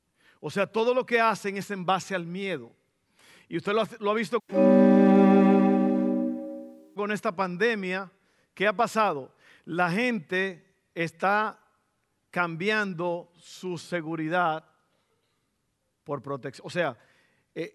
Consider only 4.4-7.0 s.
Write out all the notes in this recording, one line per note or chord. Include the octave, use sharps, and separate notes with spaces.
G3 B3 D#4 C#5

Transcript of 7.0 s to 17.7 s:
con esta pandemia. ¿Qué ha pasado? La gente está cambiando su seguridad por protección. O sea, eh,